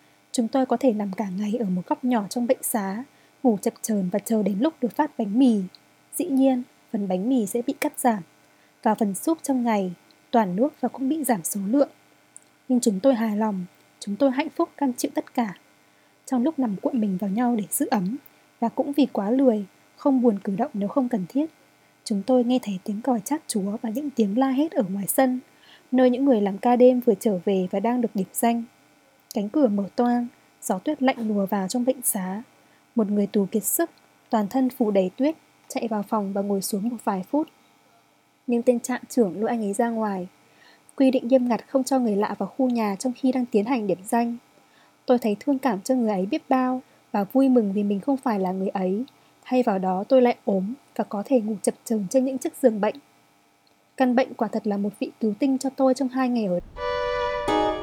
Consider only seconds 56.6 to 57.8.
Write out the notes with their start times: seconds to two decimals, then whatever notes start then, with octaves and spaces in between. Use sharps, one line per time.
56.79 B4 D5
57.48 D#4 F#4 G#4